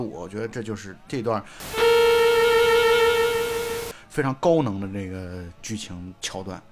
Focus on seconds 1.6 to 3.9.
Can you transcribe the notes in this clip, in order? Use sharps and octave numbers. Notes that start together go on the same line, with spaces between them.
A4 A#4